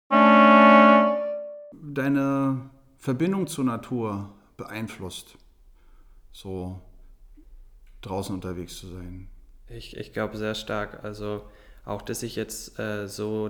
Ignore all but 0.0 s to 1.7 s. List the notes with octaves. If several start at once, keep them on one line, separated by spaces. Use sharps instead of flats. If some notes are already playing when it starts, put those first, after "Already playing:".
A3 C#4 D4 D5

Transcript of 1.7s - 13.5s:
deine Verbindung zur Natur beeinflusst, so draußen unterwegs zu sein? Ich, ich glaube sehr stark. Also auch, dass ich jetzt äh, so